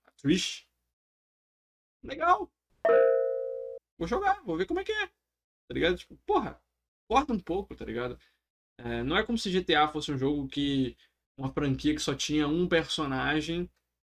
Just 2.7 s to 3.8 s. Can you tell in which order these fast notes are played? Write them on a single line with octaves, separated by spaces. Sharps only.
E5 A#4 C5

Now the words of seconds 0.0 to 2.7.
Trish. Legal.